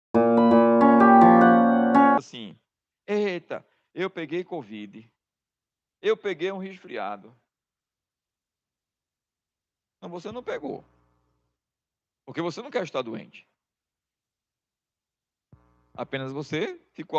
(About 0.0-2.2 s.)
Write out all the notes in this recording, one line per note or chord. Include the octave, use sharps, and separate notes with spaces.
A#2
B5
A#2
C#4
G4
F3
F#5
C#4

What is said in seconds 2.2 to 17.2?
assim: eita, eu peguei Covid. Eu peguei um resfriado. Não, você não pegou. Porque você não quer estar doente. Apenas você ficou